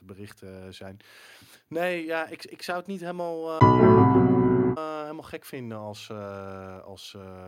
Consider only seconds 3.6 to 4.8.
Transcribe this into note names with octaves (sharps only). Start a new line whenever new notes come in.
B1 B5
A2 F#3 A3
C2
B2 F#3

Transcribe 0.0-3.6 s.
de berichten zijn. Nee, ja, ik, ik zou het niet helemaal,